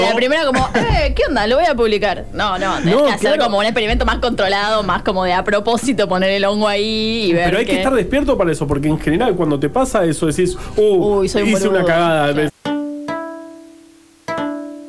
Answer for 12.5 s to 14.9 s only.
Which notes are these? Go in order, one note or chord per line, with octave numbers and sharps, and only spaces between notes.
D4
E4
E4
D4